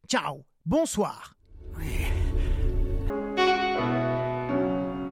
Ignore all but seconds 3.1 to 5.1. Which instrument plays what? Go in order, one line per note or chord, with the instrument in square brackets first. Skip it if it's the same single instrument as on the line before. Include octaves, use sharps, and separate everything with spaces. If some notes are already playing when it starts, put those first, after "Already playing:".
Already playing: [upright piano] G#3 C#4 G#4
[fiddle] F#4
[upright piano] B2 B3 E4 B4 E5
C#3 F#3 C#4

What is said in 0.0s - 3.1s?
Ciao. Bonsoir.